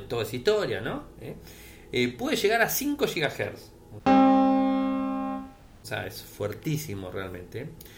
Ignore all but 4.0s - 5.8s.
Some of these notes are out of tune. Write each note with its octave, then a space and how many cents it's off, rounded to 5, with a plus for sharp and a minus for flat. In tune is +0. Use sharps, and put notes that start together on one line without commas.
G#3 -45 C4 +30